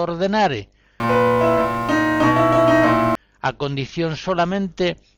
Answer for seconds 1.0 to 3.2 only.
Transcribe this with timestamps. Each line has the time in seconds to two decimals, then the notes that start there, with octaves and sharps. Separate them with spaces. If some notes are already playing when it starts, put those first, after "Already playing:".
Already playing: A#2
1.09 B4
1.41 E4
1.57 A#2
1.89 D#4
2.20 B2 D#4
2.36 E4
2.52 E4
2.68 D#4
2.83 A#2 E4